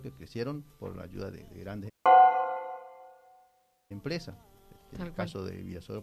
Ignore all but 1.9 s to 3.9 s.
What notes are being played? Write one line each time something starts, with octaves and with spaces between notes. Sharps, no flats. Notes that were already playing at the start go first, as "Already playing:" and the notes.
B4 C5 F5 F#5 A5 C6